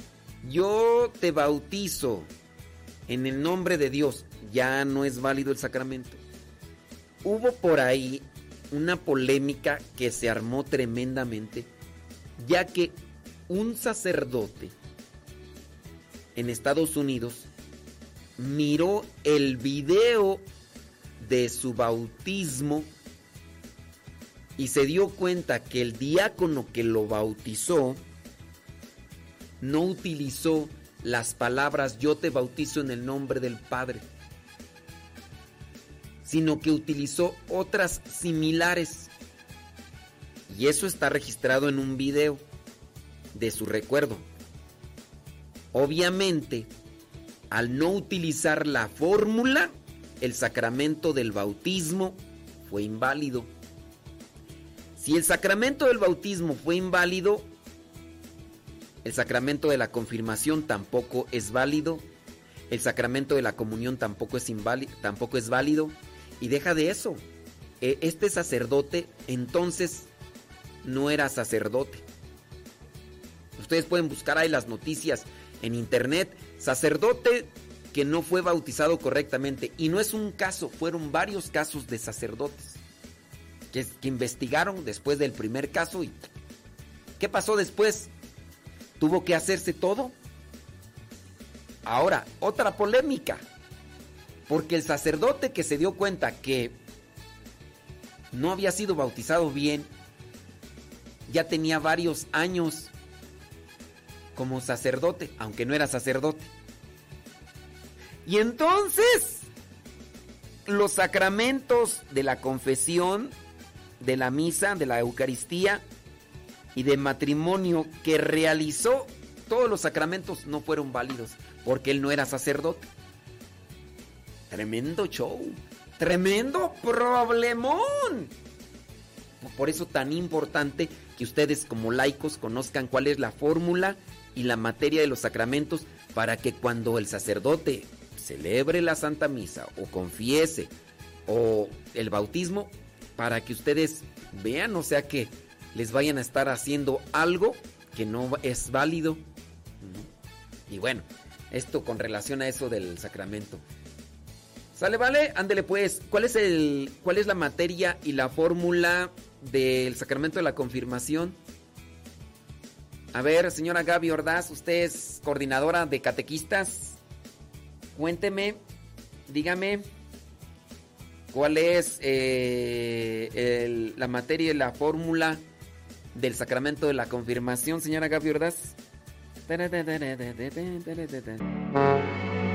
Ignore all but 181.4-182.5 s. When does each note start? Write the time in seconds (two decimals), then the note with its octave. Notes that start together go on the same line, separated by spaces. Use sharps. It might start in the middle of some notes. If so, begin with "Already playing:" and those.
Already playing: D2 D3 F#3
181.74 G2 C#3 F#3 B3 F#4 A4